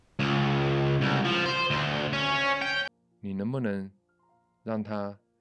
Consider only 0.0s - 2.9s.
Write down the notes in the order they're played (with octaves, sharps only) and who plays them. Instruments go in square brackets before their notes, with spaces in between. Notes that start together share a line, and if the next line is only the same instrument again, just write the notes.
[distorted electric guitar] C#2
C2
F3
C5
D2
C#4
G5